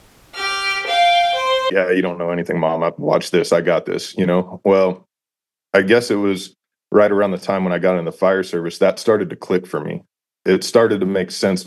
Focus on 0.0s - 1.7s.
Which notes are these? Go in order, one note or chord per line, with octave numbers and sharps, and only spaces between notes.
G4 F6
F5 G5
C5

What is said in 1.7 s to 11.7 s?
yeah you don't know anything mom. I watch this. I got this you know? Well i guess it was right around the time when i got in the fire service that started to click for me. It started to make sense